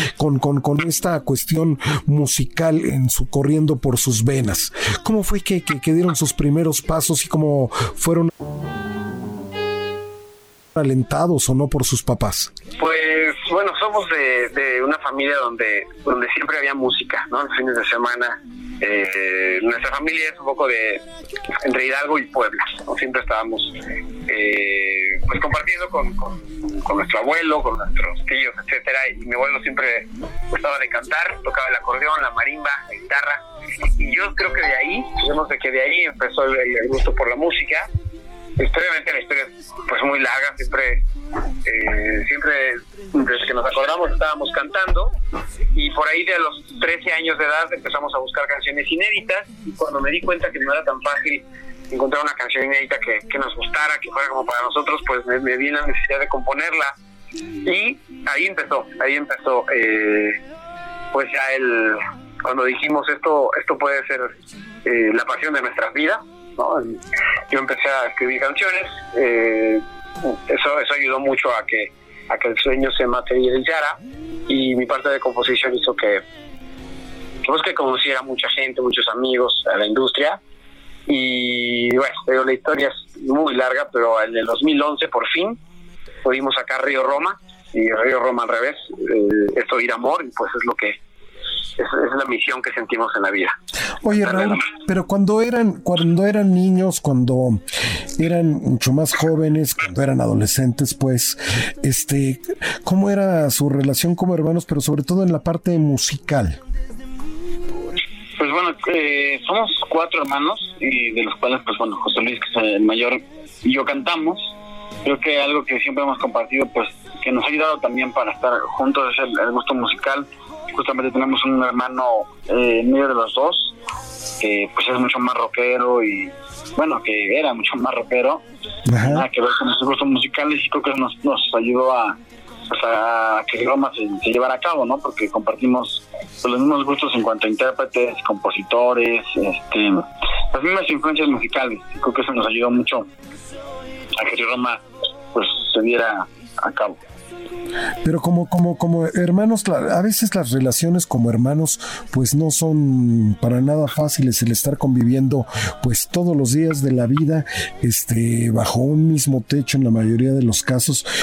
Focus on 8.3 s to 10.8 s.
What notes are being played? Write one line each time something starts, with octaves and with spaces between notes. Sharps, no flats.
D2 D3
F3
D#2 D#3 G4
G#2
G#2
G#2
B1 B2
G#2
G2
G#4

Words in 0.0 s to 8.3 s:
con, con, con esta cuestión musical en su, corriendo por sus venas? ¿Cómo fue que, que, dieron sus primeros pasos y cómo fueron